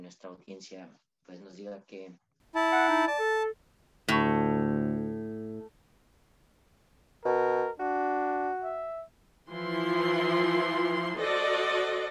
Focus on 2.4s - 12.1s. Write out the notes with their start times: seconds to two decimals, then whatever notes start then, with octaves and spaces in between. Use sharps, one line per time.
2.55 E4 A5
2.72 F#5
2.89 D#4
3.07 D5 A5
3.19 A4
4.08 D2 A2
7.25 B2 A#4
7.80 D4 F#4
8.63 E5
9.50 E3 F3 E4 C6
11.19 F#4 A4 C5 D5 D#5